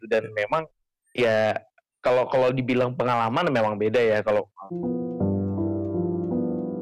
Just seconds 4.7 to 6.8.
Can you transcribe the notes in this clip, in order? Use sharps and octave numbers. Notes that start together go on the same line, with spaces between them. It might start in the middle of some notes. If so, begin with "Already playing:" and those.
Already playing: F3 E4
B3
G2
E4
F3
B3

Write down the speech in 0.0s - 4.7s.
Dan memang ya kalau kalau dibilang pengalaman memang beda ya kalau